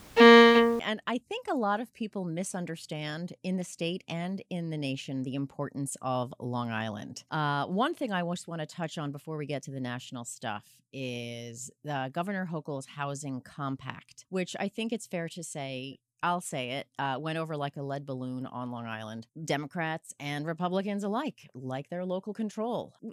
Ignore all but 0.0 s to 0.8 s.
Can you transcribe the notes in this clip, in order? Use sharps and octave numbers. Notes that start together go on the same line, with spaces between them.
A#3